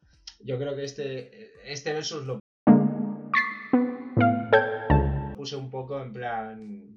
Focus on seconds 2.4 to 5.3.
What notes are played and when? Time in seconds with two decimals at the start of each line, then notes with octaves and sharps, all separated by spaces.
2.67 D3 G#3 A#3 D4
3.34 C#6 A6 B6 C7
3.73 B3
4.17 A2 B3 F5
4.53 A4 C#5 G5 G6 G#6
4.90 C#2 D3 A5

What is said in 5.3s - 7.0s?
puse un poco en plan,